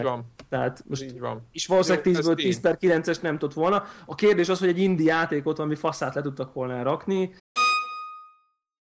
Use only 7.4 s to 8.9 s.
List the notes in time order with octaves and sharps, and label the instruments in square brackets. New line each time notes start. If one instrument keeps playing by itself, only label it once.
[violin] D#6